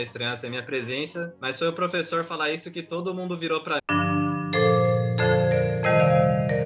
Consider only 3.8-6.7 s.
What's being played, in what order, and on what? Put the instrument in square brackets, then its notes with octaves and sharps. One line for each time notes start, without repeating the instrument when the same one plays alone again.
[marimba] G2 D3 F3 D4
A#2 F3 A4 C5
F2 D3 F3 A4 C5
A#4 D5
F2 C3 D#3 G3 C5 D#5
D5 F5
A#4 D5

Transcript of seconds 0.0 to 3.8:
Estranhassem a minha presença, mas foi o professor falar isso que todo mundo virou para